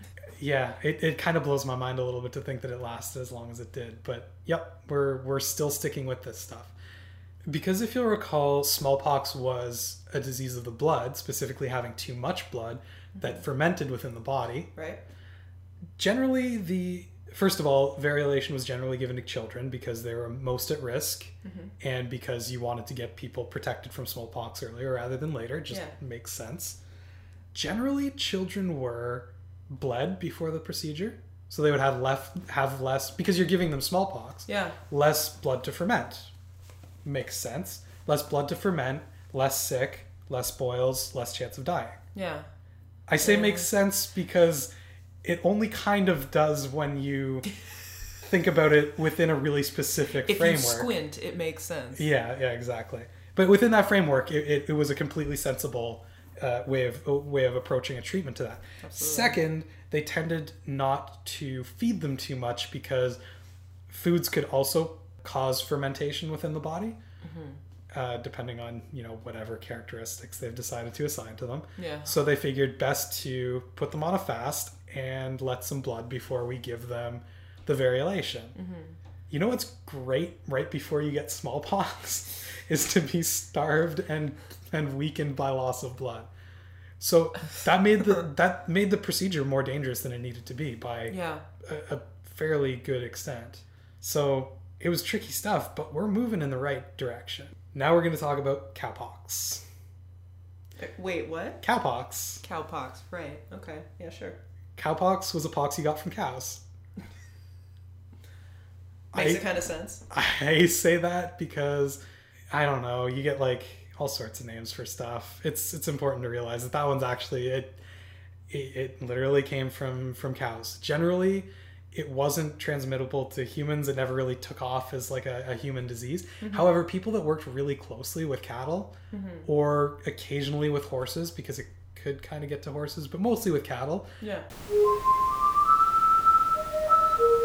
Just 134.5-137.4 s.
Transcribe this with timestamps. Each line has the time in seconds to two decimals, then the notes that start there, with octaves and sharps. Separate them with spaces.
134.69 G#4
134.85 C6
135.28 D6
135.65 E6
136.55 D#5
136.71 D#5
136.90 E6
137.18 A#4